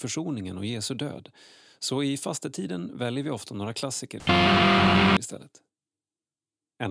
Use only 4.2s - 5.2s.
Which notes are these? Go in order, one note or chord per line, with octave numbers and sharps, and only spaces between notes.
F#2 F4
G3
G3
F#2
G3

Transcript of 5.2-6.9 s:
istället. En